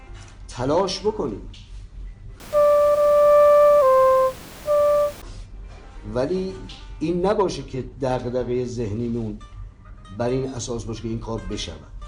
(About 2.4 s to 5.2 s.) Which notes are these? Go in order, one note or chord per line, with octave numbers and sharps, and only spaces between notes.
D5
D5
C5
D5